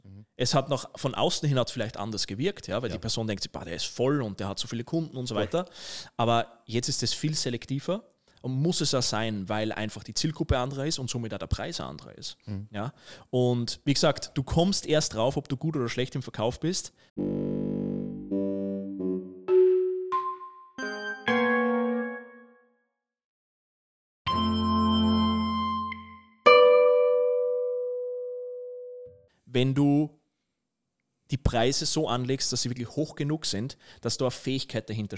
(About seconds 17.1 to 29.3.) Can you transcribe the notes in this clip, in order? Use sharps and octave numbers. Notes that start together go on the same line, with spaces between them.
G1
G2
F#2
F#4
C6
G#3 C4 G6
A#3 B3 C#5 G5 G#5 C6
F2 A3 C6
B4 D5